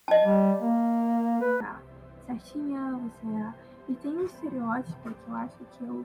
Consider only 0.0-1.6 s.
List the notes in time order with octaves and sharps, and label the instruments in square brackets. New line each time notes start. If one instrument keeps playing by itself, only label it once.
[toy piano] D#5 A5
[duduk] G3
A#3
B4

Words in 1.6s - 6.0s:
a certinha, você é. E tem um estereótipo que eu acho que é o